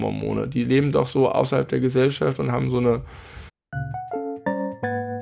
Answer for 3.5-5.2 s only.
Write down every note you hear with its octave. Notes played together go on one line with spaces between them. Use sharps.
D2 A#2 C#3 F5 F#6
F#5
C#4 A4 F5
G3 C#4 C5 D5 A#5 A6
G#2 A#3 B4 F#5 G#6 A6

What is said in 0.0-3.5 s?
Mormone. Die leben doch so außerhalb der Gesellschaft und haben so eine